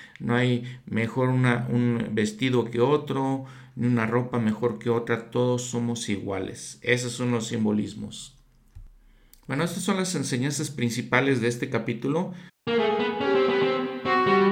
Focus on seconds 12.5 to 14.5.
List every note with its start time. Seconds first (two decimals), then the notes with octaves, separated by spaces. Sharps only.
12.67 A#3
12.79 A3 G#4
13.00 B3
13.21 C#4 G4
13.35 C4
13.49 B3
13.62 C4
14.06 C4 F#4
14.27 G3